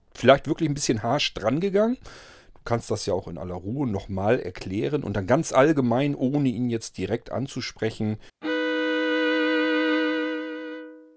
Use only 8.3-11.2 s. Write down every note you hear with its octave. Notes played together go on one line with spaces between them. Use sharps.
D#4 B4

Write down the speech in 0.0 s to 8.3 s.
vielleicht wirklich ein bisschen harsch drangegangen kannst das ja auch in aller Ruhe nochmal erklären und dann ganz allgemein, ohne ihn jetzt direkt anzusprechen.